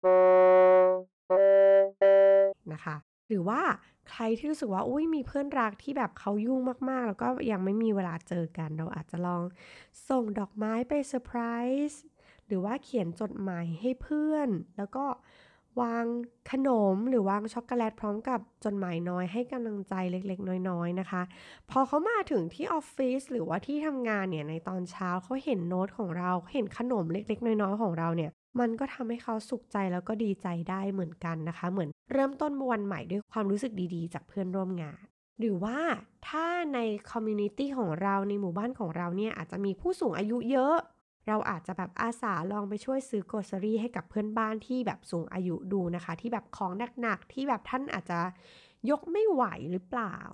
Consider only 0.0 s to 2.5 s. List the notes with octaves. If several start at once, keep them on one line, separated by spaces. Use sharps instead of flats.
F#3
F#3
G3
G3